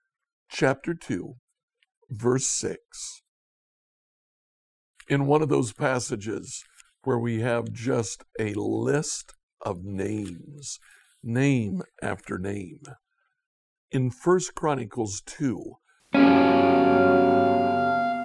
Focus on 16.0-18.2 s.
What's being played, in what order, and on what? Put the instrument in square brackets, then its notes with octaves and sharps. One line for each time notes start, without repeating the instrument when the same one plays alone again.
[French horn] F#3 [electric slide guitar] B3 G4 A4 [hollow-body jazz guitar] C#4 [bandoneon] F5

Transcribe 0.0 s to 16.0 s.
chapter 2, verse 6, in one of those passages where we have just a list of names, name after name. In First Chronicles 2,